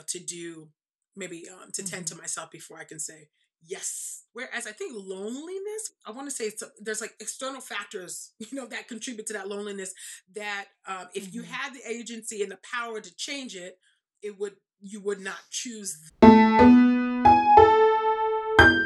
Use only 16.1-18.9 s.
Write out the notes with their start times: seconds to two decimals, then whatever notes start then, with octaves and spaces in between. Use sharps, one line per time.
16.22 A3
16.59 B3
17.25 G#5
17.57 A4
18.59 G6